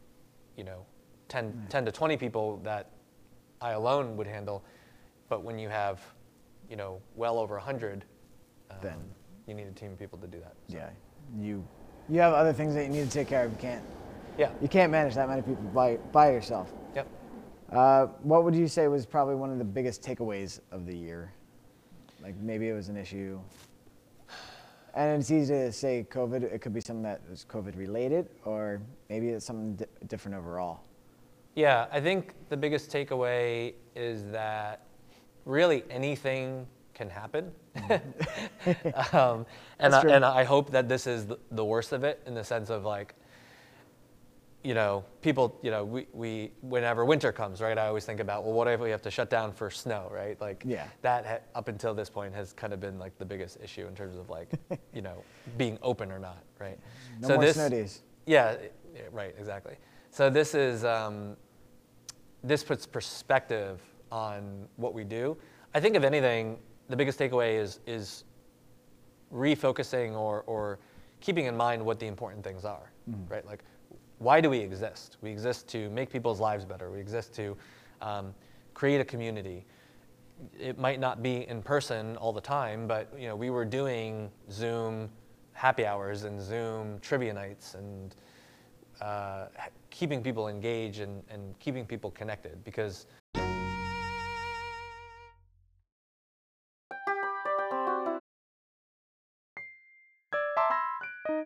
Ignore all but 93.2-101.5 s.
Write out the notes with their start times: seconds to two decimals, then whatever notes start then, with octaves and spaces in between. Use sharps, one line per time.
93.35 F1 F#2 F#3 A#4
96.91 G5
97.07 G4
97.23 B5
97.45 D5
97.58 G5
97.71 C4
97.87 F#4
98.06 E4
99.57 C7
100.33 D5 E6 G#6
100.57 E5 A5 A#5 C6 D6 E6
100.70 B5 C6 E6 G#6 A#6
101.01 F#6 D7
101.25 D#4 D#5